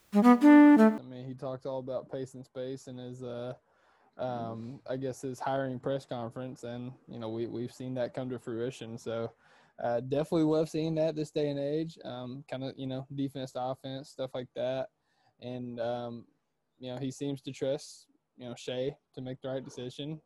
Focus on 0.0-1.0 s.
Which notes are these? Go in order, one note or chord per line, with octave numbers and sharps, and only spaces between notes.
G#3
B3
D4
A3